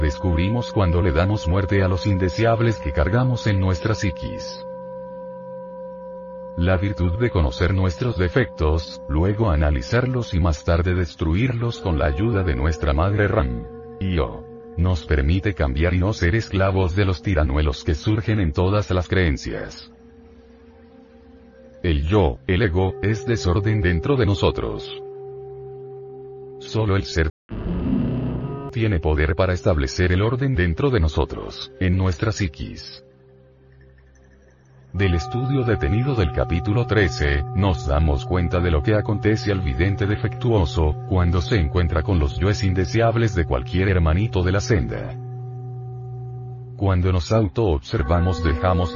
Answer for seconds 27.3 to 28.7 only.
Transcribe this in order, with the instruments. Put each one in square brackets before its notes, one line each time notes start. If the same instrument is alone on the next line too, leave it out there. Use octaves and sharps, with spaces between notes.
[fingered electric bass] G1 A2
G1 C#2 G#2 F3
C#3 G3 A#3 C4
B1 B2 D#3 F#3
C#3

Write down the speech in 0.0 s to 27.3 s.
descubrimos cuando le damos muerte a los indeseables que cargamos en nuestra psiquis. La virtud de conocer nuestros defectos, luego analizarlos y más tarde destruirlos con la ayuda de nuestra madre Ram. Yo nos permite cambiar y no ser esclavos de los tiranuelos que surgen en todas las creencias. El yo, el ego, es desorden dentro de nosotros. Solo el ser